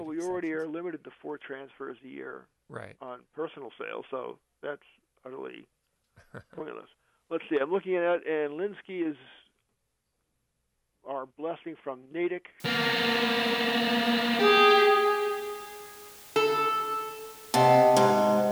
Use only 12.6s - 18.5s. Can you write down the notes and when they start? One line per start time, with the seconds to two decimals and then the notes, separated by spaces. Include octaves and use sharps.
12.65 A#3 B3
14.39 G4 G#4
16.36 A4
17.54 C3 D#5 F#5 A5
17.97 G#2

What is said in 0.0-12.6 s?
Well, we already are limited to four transfers a year right. on personal sales, so that's utterly pointless. Let's see. I'm looking at it, and Linsky is our blessing from Natick,